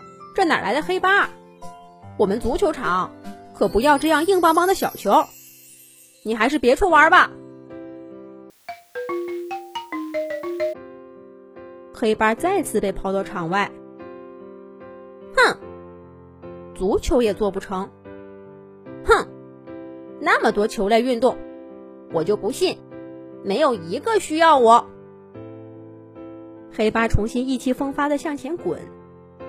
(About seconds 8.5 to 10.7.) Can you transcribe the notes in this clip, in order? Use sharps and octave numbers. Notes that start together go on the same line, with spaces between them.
F5
B4
F4
F4
G5
A#5
D#4
D#5
D5
F4
D#5